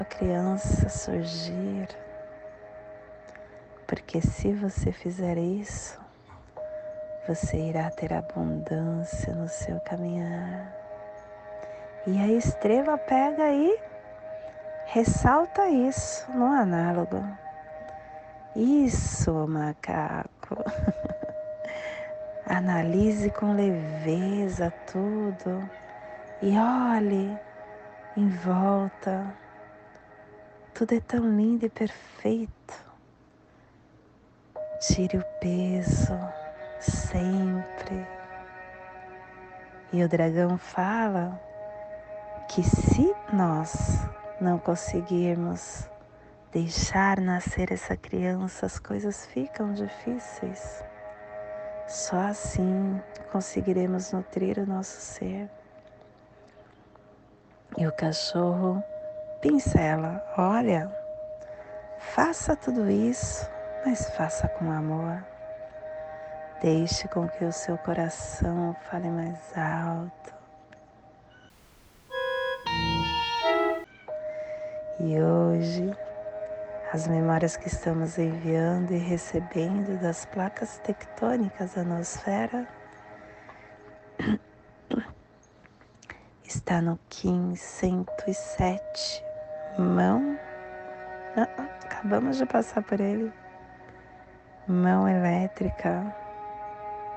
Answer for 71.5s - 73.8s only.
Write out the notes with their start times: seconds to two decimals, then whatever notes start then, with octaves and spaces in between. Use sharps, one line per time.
72.11 B4 C5 G#6
72.67 D2 A2 E3 A#4
73.03 A5
73.42 E4 F4 G#4 E5